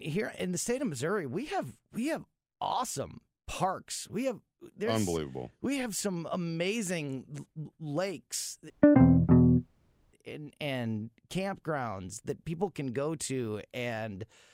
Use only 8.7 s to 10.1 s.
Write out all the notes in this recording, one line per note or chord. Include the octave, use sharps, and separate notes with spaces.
D4
E2 B2 C4
E2 B2